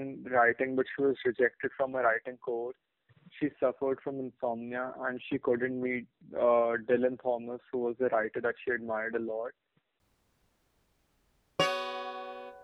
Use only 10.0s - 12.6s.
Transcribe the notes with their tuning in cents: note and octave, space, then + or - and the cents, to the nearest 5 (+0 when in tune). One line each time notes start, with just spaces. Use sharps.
B3 +10 F#4 +35 C#5 +15